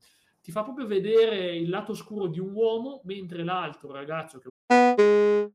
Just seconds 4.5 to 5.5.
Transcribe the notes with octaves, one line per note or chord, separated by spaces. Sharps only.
B3
G#3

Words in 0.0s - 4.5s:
ti fa proprio vedere il lato oscuro di un uomo, mentre l'altro ragazzo, che è